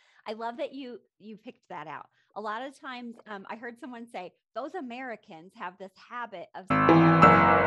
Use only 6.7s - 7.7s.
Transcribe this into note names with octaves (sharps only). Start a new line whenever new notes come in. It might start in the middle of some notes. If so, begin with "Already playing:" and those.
Already playing: G#1 E6
E3
F#1 E6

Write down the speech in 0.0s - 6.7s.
I love that you you picked that out. A lot of times, um, I heard someone say those Americans have this habit of